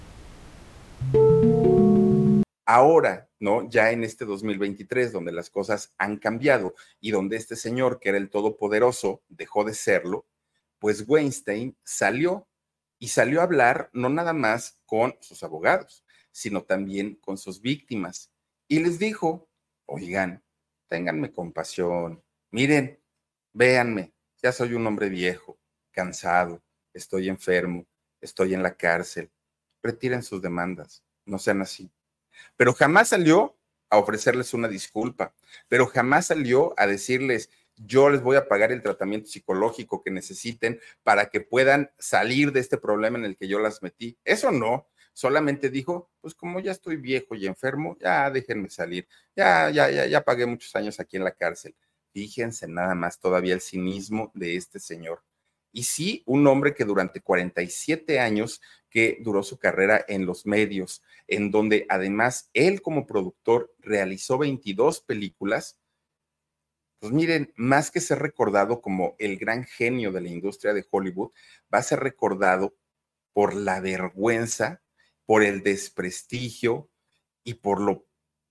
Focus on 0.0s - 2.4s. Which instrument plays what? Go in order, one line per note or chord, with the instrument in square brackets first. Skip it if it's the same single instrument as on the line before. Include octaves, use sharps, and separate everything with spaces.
[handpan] C3
A4
E3
A#3
F#4
G#3
F#4
D3
G#3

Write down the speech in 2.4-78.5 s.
ahora, ¿no? Ya en este 2023, donde las cosas han cambiado y donde este señor, que era el todopoderoso, dejó de serlo, pues Weinstein salió y salió a hablar no nada más con sus abogados, sino también con sus víctimas. Y les dijo, oigan, ténganme compasión, miren, véanme, ya soy un hombre viejo, cansado, estoy enfermo, estoy en la cárcel, retiren sus demandas, no sean así. Pero jamás salió a ofrecerles una disculpa, pero jamás salió a decirles, yo les voy a pagar el tratamiento psicológico que necesiten para que puedan salir de este problema en el que yo las metí. Eso no, solamente dijo, pues como ya estoy viejo y enfermo, ya déjenme salir, ya, ya, ya, ya pagué muchos años aquí en la cárcel. Fíjense nada más todavía el cinismo de este señor. Y sí, un hombre que durante 47 años que duró su carrera en los medios, en donde además él como productor realizó 22 películas, pues miren, más que ser recordado como el gran genio de la industria de Hollywood, va a ser recordado por la vergüenza, por el desprestigio y por lo